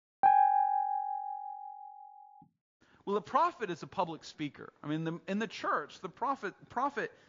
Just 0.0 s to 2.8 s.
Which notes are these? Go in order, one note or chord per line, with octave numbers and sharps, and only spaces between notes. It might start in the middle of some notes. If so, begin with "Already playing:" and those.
G5 G#5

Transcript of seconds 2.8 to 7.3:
Well, the prophet is a public speaker. I mean, the, in the church, the prophet, prophet,